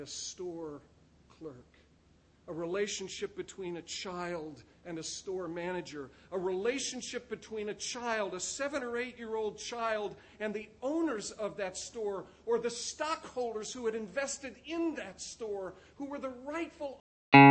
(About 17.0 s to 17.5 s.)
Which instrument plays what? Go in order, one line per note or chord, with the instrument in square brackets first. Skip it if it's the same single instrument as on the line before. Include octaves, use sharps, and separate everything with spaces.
[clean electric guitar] C#3